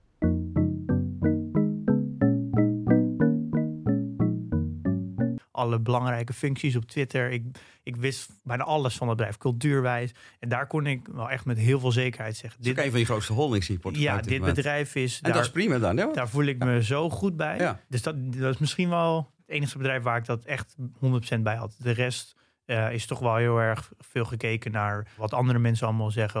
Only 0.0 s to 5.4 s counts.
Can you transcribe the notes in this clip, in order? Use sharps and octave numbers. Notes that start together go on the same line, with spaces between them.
F2 F3 A#3 D#4
F#2 C#3 F3 G#3 D#4
F#2 C#3 F#3 B3
F#2 D#3 A#3 D#4
D#3 G#3 D#4
C#3 G#3 B3
A#2 G#3 C#4
A#2 G#3 D#4
A#2 F#3 B3 D#4
D#3 A#3 C#4
D#3 A#3 D#4
A#2 G#3 C#4
A#2 F3 G#3 D#4
F2 D#3 A#3
G#2 F#3 C#4
B2 A#3 C#4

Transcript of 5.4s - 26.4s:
Alle belangrijke functies op Twitter. Ik, ik wist bijna alles van het bedrijf, cultuurwijs. En daar kon ik wel echt met heel veel zekerheid zeggen. Dit is een van je grootste holdings je portefeuille. ja, dit moment. bedrijf is... En dat is prima dan, hè? Daar voel ik me zo goed bij. Ja. Dus dat, dat is misschien wel het enige bedrijf waar ik dat echt 100% bij had. De rest eh, is toch wel heel erg veel gekeken naar wat andere mensen allemaal zeggen.